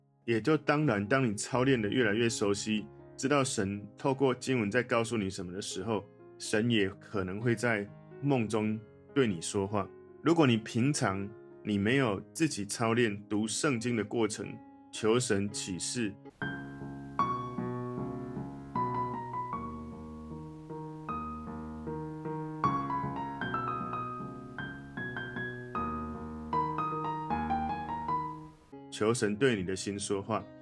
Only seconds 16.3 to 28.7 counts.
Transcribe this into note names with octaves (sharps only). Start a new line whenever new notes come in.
C#2 G6
C#2
B2 C#6
B2
C#2
C#2
B2 B5
B5
B2 A#5
B5
D#2 C#6
D#2
D#3
D#3
D#2 D#6
D#2
D#3
D#3
C#2 C#6
B5
C#2
A#5
B2 G6
E6
D#6
B2
D#6
C#2
C#2 G6
B2 G#6
G6
B2 G#6
D#2 D#6
D#2
D#3 B5
D#6
D#3
A#5
D#2 G#5
G5
D#2 G#5
A#5
D#3 B5